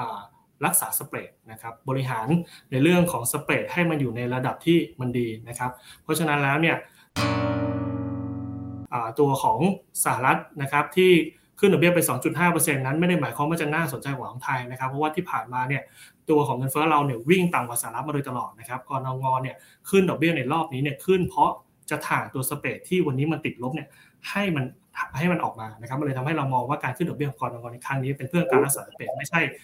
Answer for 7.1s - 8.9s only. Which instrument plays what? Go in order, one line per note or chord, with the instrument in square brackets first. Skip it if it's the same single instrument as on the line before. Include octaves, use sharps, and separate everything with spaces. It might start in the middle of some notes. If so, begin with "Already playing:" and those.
[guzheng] F#2 A#2 C#4 D4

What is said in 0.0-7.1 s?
รักษาสเปรดนะครับบริหารในเรื่องของสเปรดให้มันอยู่ในระดับที่มันดีนะครับเพราะฉะนั้นแล้วเนี่ย